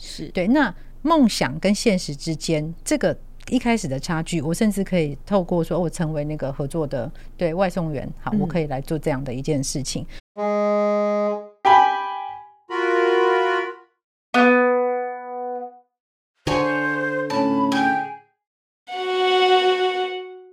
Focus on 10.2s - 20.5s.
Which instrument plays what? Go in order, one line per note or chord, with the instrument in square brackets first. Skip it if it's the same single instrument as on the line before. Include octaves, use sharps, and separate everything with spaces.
[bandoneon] G#3
[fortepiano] G4 G5 G#5 B5
[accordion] F4 F#4 A#4 B5
[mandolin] B3
[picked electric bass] D3 [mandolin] G#4 C#5 G#5 [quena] C5
[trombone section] A2 C#4 [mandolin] A5 [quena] B5
[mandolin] G#4 [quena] G5
[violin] F#4 F#5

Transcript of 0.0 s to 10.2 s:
是对那。梦想跟现实之间，这个一开始的差距，我甚至可以透过说，我成为那个合作的对外送员，好，我可以来做这样的一件事情。